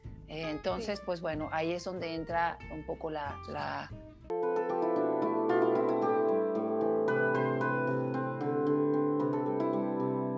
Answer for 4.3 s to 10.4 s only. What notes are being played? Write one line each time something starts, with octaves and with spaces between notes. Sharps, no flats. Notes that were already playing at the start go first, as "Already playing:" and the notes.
Already playing: F3 A4
C4 B4
A4
F3 G4
E4
B2 D4
A3 E4
B2 F4
E4
C4 E4
E4
A2 G4
G3
A2
E3
C3 B4
C3 C5
C3 B4
C3
C4
D3
D3
C4
C3 B4
A4
G3
E4
G3
C3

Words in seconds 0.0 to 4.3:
entonces, pues bueno, ahí es donde entra un poco la la